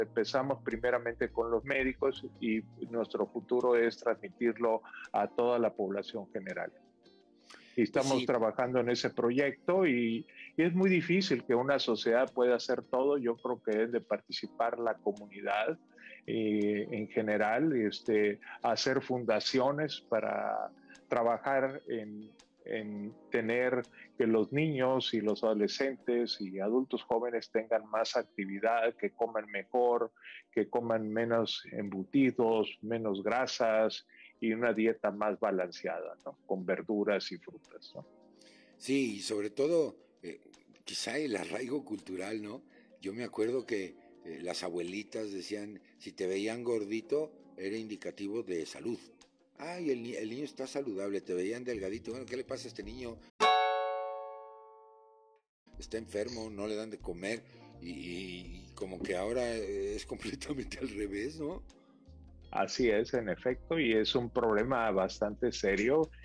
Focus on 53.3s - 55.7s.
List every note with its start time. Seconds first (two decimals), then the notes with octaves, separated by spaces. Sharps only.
53.40 A4 C#5 F#5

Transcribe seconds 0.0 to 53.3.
Empezamos primeramente con los médicos y nuestro futuro es transmitirlo a toda la población general. Y estamos trabajando en ese proyecto y, es muy difícil que una sociedad pueda hacer todo. Yo creo que es de participar la comunidad eh, en general, este, hacer fundaciones para trabajar en, en tener que los niños y los adolescentes y adultos jóvenes tengan más actividad, que coman mejor, que coman menos embutidos, menos grasas y una dieta más balanceada, ¿no? Con verduras y frutas, ¿no? Sí, y sobre todo, eh, quizá el arraigo cultural, ¿no? Yo me acuerdo que eh, las abuelitas decían, si te veían gordito, era indicativo de salud. Ay, el, niño está saludable, te veían delgadito. Bueno, ¿qué le pasa a este niño?